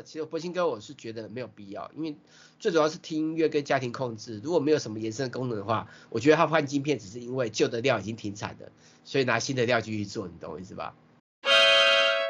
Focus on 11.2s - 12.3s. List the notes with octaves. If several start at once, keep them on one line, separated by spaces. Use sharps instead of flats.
C#5 E5 D#6 F6 G6